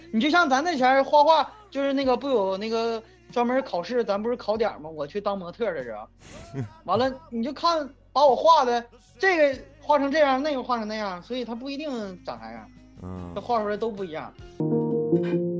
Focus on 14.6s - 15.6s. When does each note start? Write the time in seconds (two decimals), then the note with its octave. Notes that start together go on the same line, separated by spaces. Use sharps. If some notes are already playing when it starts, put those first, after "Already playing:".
Already playing: D#3 A#3 F4
14.71 A#3
14.91 A#3
15.12 F3
15.32 F3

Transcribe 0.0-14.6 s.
你就像咱那前儿画画，就是那个不有那个专门考试，咱不是考点儿吗？我去当模特儿的时候，完了你就看把我画的这个画成这样，那个画成那样，所以他不一定长啥样。嗯他，画出来都不一样，